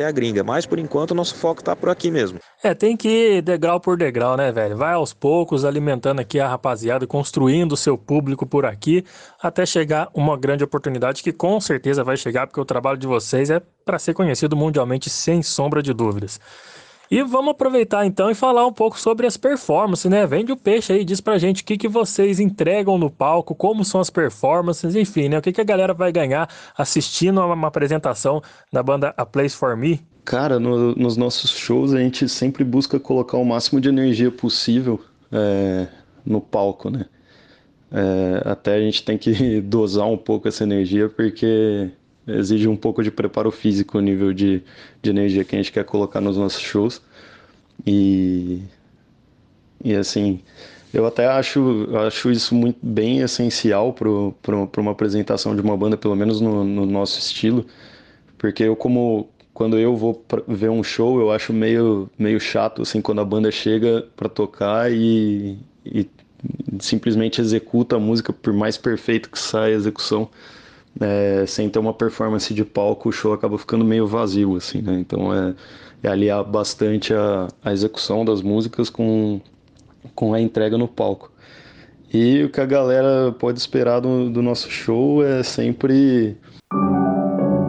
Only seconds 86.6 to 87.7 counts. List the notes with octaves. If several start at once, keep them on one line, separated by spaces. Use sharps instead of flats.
F#2 D3 G3 C#4 D6
G5
F#5
E5
D5
F#2 D3 G3 C#4 C#5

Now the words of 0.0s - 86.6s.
a gringa. Mas por enquanto o nosso foco tá por aqui mesmo. É, tem que ir degrau por degrau, né, velho? Vai aos poucos, alimentando aqui a rapaziada, construindo o seu público por aqui, até chegar uma grande oportunidade que com certeza vai chegar, porque o trabalho de vocês é para ser conhecido mundialmente, sem sombra de dúvidas. E vamos aproveitar então e falar um pouco sobre as performances, né? Vende o peixe aí, diz pra gente o que, que vocês entregam no palco, como são as performances, enfim, né? O que, que a galera vai ganhar assistindo a uma apresentação da banda A Place For Me. Cara, no, nos nossos shows a gente sempre busca colocar o máximo de energia possível é, no palco, né? É, até a gente tem que dosar um pouco essa energia, porque exige um pouco de preparo físico o nível de, de energia que a gente quer colocar nos nossos shows. E, e assim, eu até acho, acho isso muito bem essencial para uma apresentação de uma banda, pelo menos no, no, nosso estilo, porque eu como quando eu vou ver um show, eu acho meio, meio chato assim quando a banda chega para tocar e, e simplesmente executa a música por mais perfeito que saia a execução é, sem ter uma performance de palco, o show acaba ficando meio vazio, assim, né? Então é, é aliar bastante a, a execução das músicas com, com a entrega no palco. E o que a galera pode esperar do, do nosso show é sempre,